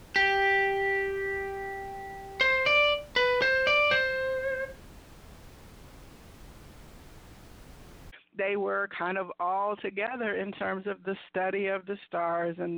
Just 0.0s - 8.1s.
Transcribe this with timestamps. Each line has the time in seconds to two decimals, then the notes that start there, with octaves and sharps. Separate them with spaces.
0.16 G4
2.41 C5
2.66 D5
3.16 B4
3.42 C5
3.67 D5
3.91 C5